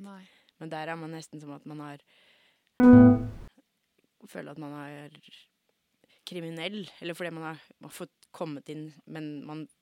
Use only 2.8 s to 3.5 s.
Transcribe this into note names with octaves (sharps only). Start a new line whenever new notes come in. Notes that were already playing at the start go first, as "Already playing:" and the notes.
Already playing: B3
A2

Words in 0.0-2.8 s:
Nei. Men der er man nesten som at man har